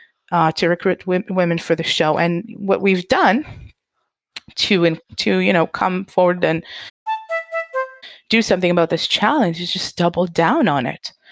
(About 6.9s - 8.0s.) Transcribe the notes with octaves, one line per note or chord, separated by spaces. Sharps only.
A5
E5
E5
C5